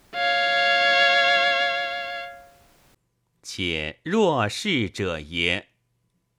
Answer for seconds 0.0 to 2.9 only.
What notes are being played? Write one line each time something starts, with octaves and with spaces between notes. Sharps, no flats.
C#5 F5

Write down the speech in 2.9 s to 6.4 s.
且若是者也。